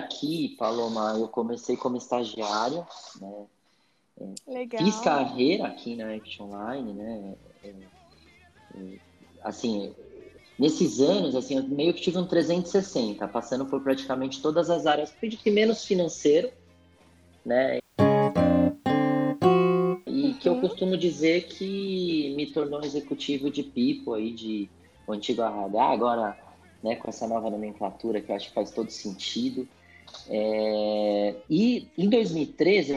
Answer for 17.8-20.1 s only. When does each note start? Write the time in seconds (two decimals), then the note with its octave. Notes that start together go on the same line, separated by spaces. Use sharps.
17.99 C#3 G#3 C#4 G#4
18.35 F2 C4 D4
18.86 D3 C4
19.42 F3 F#4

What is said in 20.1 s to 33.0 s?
E uhum. que eu costumo dizer que me tornou executivo de Pipo aí, de o antigo RH, agora, né, com essa nova nomenclatura que eu acho que faz todo sentido. É, e em 2013 eu